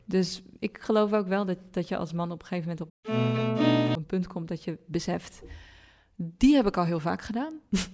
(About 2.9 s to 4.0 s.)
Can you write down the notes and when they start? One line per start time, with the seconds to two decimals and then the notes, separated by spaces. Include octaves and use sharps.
3.07 B2 A3
3.57 B2 D4 D#4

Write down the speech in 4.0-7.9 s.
een punt komt dat je beseft, die heb ik al heel vaak gedaan.